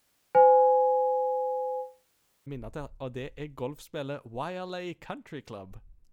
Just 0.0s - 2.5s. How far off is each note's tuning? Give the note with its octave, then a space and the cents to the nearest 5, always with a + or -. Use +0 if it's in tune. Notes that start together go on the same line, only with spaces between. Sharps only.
C5 -40 G#5 +0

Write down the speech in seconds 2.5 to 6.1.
minner til, og det er golfspillet Wirelay Country Club.